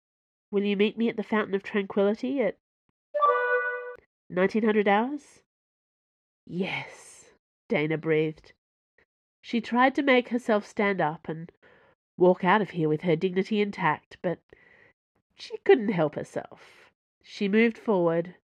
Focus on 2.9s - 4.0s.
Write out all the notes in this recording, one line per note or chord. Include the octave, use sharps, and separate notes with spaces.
D5
D6
B4